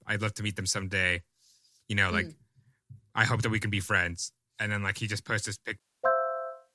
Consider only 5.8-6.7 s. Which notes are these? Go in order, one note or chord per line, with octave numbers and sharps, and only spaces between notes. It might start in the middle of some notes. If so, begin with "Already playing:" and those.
C5 E5 F5 C6 E6 G6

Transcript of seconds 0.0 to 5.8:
I'd love to meet them someday. You know, like mm. I hope that we can be friends." And then like he just posted this pic.